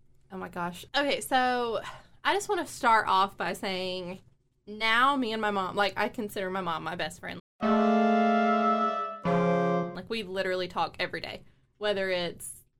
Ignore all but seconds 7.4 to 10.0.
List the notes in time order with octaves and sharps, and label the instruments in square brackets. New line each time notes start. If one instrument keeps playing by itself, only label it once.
[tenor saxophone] G#3 [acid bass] A3 [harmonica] D5 E5 [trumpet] F5
[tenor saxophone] C#3 [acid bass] F3 [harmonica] C5 D6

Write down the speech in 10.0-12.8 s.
Like we literally talk every day. Whether it's